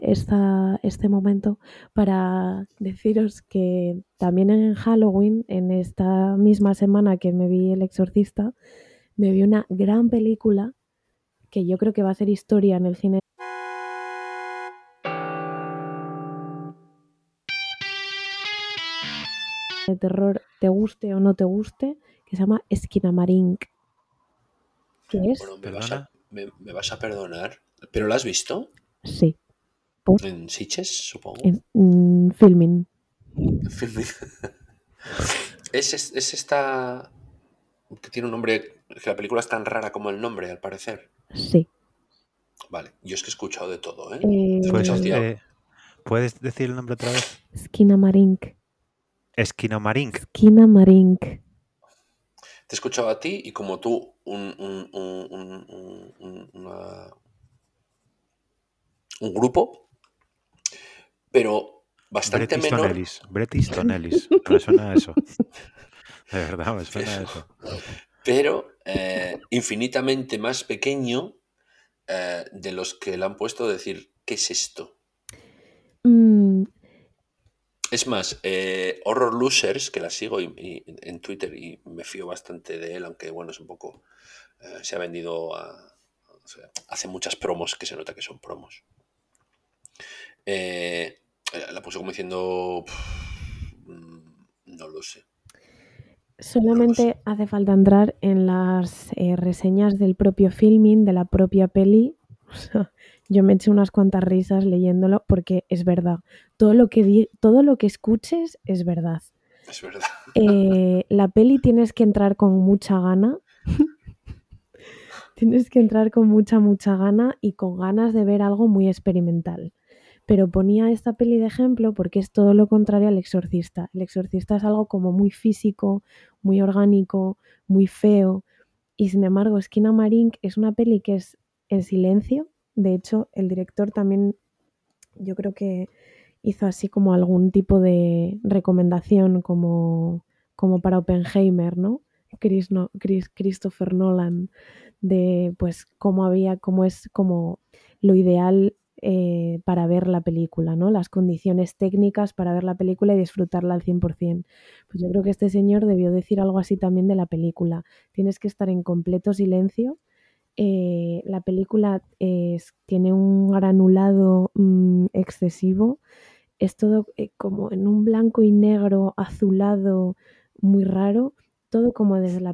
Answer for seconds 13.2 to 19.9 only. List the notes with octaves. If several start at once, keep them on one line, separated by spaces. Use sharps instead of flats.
F#4 B4 G#5 C6
D3 E3 G4 B4 C#5
G5
G4
G#4
E4
D2
A5
F#4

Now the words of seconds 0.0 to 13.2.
esta, este momento para deciros que también en Halloween, en esta misma semana que me vi El Exorcista, me vi una gran película que yo creo que va a hacer historia en el cine